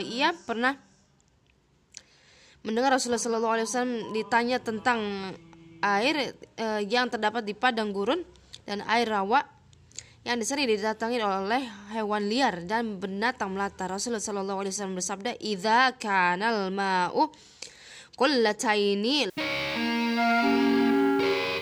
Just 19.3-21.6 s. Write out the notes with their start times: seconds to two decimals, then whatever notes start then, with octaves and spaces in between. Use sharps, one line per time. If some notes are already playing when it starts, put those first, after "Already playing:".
19.38 D#4 C#5
19.76 A#3
20.16 F5
20.43 C#4 G4
21.20 A#4 C#5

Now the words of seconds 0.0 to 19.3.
ia pernah mendengar Rasulullah Shallallahu alaihi wasallam ditanya tentang air eh, yang terdapat di padang gurun dan air rawa yang disering didatangi oleh hewan liar dan binatang melata. Rasulullah Shallallahu alaihi wasallam bersabda, "Idza kanal ma'u kullataini